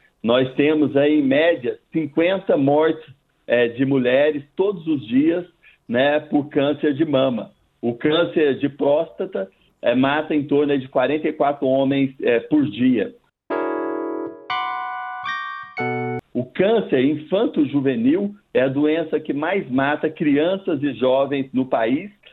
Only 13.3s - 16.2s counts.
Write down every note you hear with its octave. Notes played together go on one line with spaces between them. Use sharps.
D4 E4 F#4 G#4 A#4 C#5
F#5 B5 C6 D6 F#6
C#6 D6 G6 A#6
B2 A4 F#5 C#7